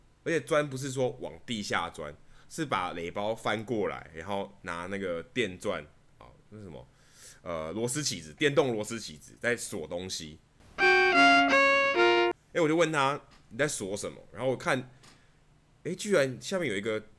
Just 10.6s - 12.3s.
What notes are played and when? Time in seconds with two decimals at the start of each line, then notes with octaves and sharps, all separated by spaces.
10.80 F#4 G5
11.15 C#4 F5
11.51 C#5
11.96 F4 A#4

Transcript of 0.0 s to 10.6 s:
而且钻不是说往地下钻，是把垒包翻过来，然后拿那个电钻啊，那什么？呃，螺丝起子，电动螺丝起子在锁东西。